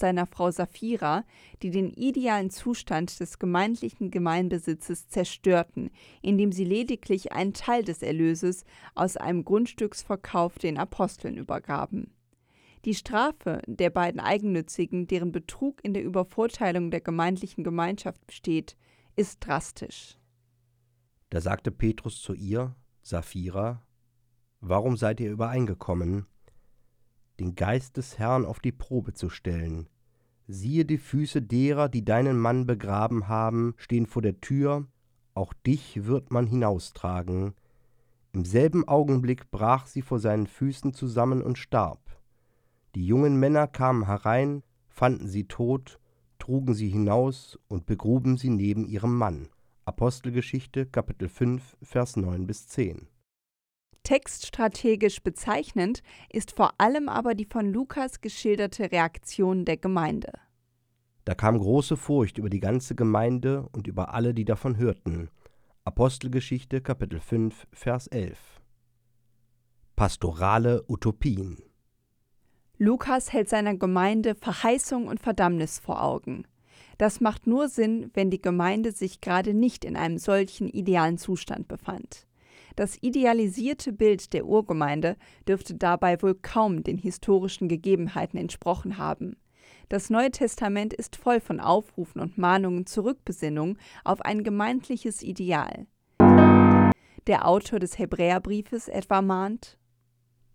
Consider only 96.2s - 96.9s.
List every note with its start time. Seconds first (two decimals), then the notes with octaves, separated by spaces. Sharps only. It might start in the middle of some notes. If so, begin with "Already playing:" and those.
Already playing: G2 D#3 G#3 B3 F4
96.38 D#4